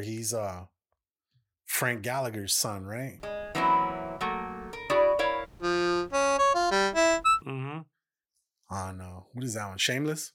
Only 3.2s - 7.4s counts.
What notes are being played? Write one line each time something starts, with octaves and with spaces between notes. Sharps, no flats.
G#3
E3 F#3 A#3 C4 C#4 E4
F#3 A3 A#3
A#4
E4 F#4 G#4 D5
E4 A#4 C#5 F5
F3
C#4
C#5
F4
G3
E4
E6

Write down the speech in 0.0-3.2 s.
He's uh Frank Gallagher's son, right?